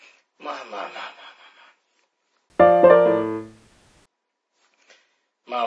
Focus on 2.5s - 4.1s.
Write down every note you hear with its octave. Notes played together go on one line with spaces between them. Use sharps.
F3 D5 F5
F3 C5
A#4 D5
A2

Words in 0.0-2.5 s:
まあまあまあまあま